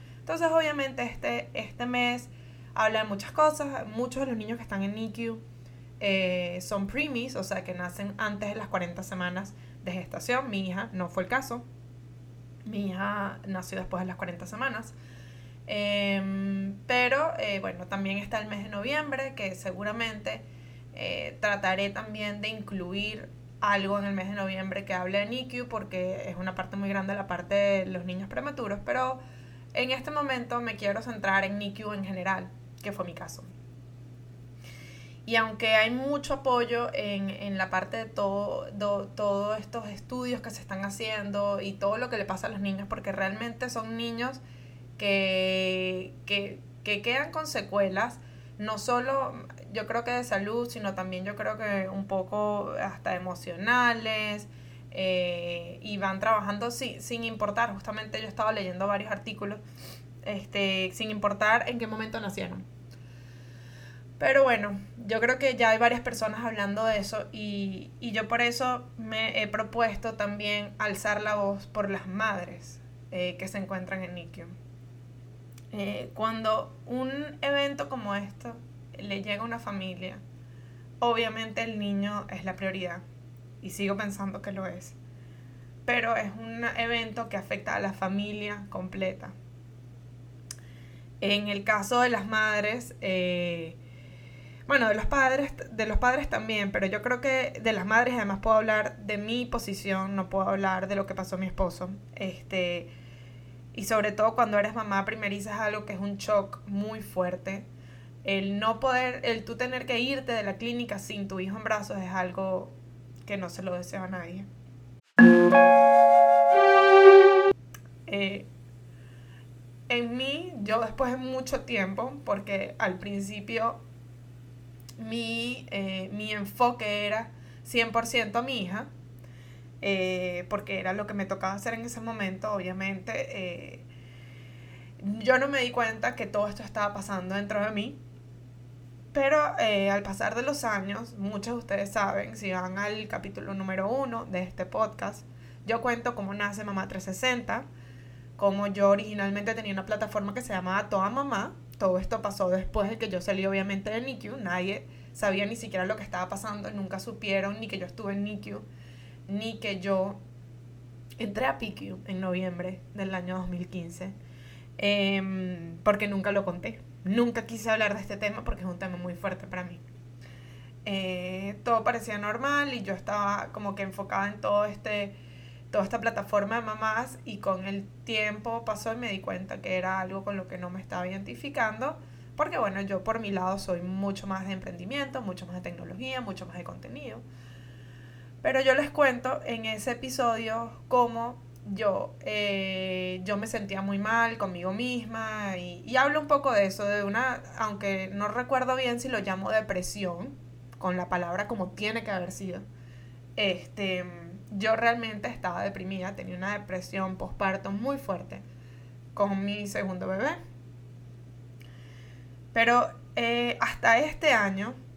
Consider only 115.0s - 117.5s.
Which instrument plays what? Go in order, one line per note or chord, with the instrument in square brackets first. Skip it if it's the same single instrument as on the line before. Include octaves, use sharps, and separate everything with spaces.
[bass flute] F3 [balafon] A#3
[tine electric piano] C#5 G#5 [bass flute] F5
[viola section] G4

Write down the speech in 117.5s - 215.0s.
Eh, en mí, yo después de mucho tiempo, porque al principio mi, eh, mi enfoque era 100% a mi hija, eh, porque era lo que me tocaba hacer en ese momento, obviamente. yo no me di cuenta que todo esto estaba pasando dentro de mí, pero al pasar de los años, muchos de ustedes saben, si van al capítulo número uno de este podcast, yo cuento cómo nace Mamá 360, como yo originalmente tenía una plataforma que se llamaba Toda Mamá. Todo esto pasó después de que yo salí obviamente de NICU. Nadie sabía ni siquiera lo que estaba pasando, nunca supieron ni que yo estuve en NICU, ni que yo entré a PICU en noviembre del año 2015, em, porque nunca lo conté. Nunca quise hablar de este tema porque es un tema muy fuerte para mí. Eh, todo parecía normal y yo estaba como que enfocada en todo este toda esta plataforma de mamás y con el tiempo pasó y me di cuenta que era algo con lo que no me estaba identificando, porque bueno, yo por mi lado soy mucho más de emprendimiento, mucho más de tecnología, mucho más de contenido. Pero yo les cuento en ese episodio cómo yo, eh, yo me sentía muy mal conmigo misma y, hablo un poco de eso, de una, aunque no recuerdo bien si lo llamo depresión, con la palabra como tiene que haber sido. Este, yo realmente estaba deprimida, tenía una depresión postparto muy fuerte con mi segundo bebé. Pero eh, hasta este año,